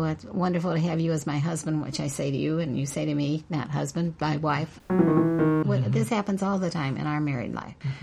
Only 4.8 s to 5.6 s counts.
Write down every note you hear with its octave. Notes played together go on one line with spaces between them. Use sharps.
F#3
E3
D#3
E3
D#3